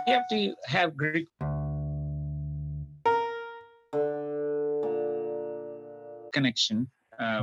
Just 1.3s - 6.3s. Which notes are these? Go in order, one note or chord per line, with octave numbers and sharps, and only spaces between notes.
D2
A#4
D3
A#2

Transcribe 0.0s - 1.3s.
have to have grid